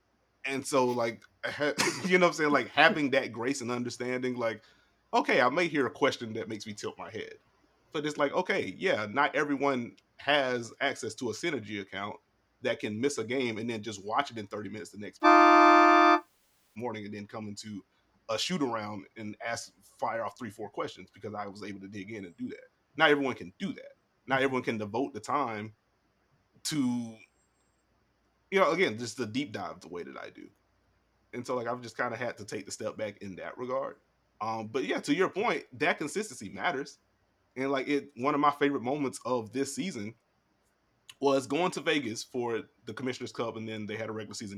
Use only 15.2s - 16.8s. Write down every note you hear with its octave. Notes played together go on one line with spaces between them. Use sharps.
D#4 F4 A5 D6